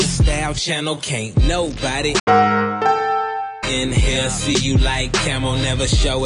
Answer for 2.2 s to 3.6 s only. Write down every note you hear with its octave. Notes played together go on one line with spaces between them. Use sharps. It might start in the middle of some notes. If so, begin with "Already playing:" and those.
G#2 A#4 F#5 E6
A4 G5